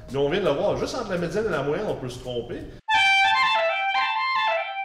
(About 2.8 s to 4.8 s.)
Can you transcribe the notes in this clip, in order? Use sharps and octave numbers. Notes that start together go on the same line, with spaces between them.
A5
G5
A5
C6
A5
E5
G5
G5
C6
A5
C6
A5
E5
G5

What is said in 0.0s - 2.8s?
mais on vient de le voir, juste entre la médiane et la moyenne, on peut se tromper.